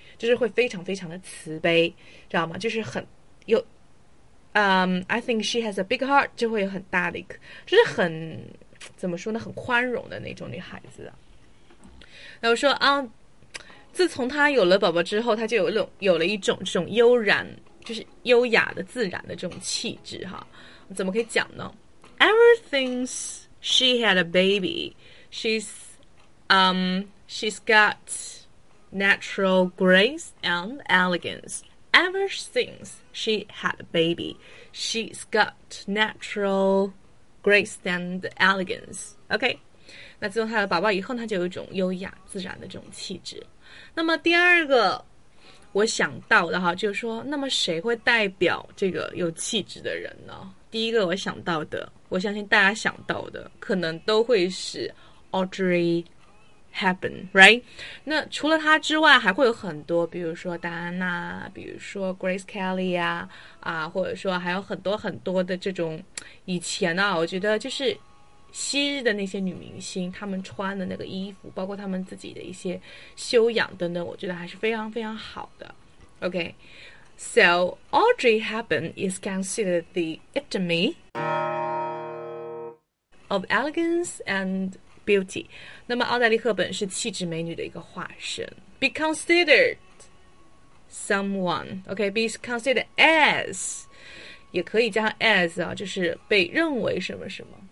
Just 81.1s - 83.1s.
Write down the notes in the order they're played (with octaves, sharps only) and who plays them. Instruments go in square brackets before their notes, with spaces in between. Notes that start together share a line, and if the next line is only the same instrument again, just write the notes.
[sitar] A#2 D#3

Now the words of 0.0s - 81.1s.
就是会非常非常的慈悲，知道吗？就是很有，嗯，I think she has a big heart，就会有很大的一个，就是很怎么说呢，很宽容的那种女孩子。那我说啊。自从他有了宝宝之后，他就有一种有了一种这种悠然，就是优雅的、自然的这种气质哈。怎么可以讲呢？Ever since she had a baby, she's um she's got natural grace and elegance. Ever since she had a baby, she's got natural grace and elegance. OK，那自从她有宝宝以后，她就有一种优雅自然的这种气质。那么第二个，我想到的哈，就是说，那么谁会代表这个有气质的人呢？第一个我想到的，我相信大家想到的，可能都会是 Audrey Hepburn，right？那除了她之外，还会有很多，比如说戴安娜，比如说 Grace Kelly 呀，啊，或者说还有很多很多的这种以前呢，我觉得就是。昔日的那些女明星，她们穿的那个衣服，包括她们自己的一些修养等等，我觉得还是非常非常好的。OK，so Audrey Hepburn is considered the epitome